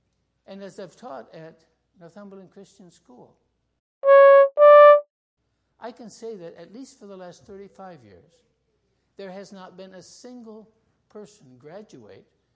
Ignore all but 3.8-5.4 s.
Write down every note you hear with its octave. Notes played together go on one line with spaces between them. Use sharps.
C#5
D5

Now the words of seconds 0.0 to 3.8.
And as I've taught at Northumberland Christian School,